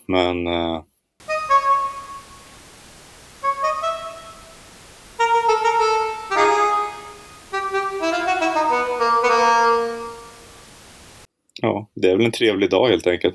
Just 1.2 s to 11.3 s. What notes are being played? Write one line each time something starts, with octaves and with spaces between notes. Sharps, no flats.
D#5
C#5
C#5
D#5
E5
A#4
A#4
A4
A#4
A4
G4
D#4 F4 G#4
G4
G4
E4
F4
F#4
E4
D#4
B3
A#3
B3
A#3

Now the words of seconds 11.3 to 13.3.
ja, det är väl en trevlig dag helt enkelt.